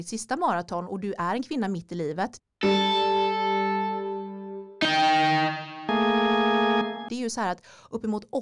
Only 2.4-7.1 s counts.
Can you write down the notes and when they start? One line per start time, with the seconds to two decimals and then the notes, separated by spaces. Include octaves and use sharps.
2.63 G3 A4
4.82 D#4 G5
5.89 A3 A#3 G#4 G#5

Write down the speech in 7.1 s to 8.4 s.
Det är ju så här att uppemot